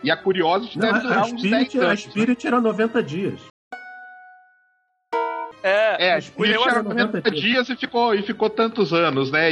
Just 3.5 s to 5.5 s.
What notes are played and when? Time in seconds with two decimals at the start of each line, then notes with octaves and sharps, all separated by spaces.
3.72 F#5
5.12 E4 A#4 F#5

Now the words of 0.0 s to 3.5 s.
E a Curiosity Não, deve a, durar a uns 10 Spirit, a anos. Spirit era 90 dias.